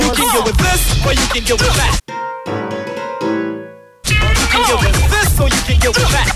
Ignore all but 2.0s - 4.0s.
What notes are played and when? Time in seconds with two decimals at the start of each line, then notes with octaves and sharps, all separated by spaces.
2.08 A#4 C5
2.46 A1 G2 D3 B4 C#5
2.71 B4 C#5
2.87 B4
2.96 A#4 C5
3.21 A2 E3 G3 B4 C#5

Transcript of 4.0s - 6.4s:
You can get with this, or you can get with that.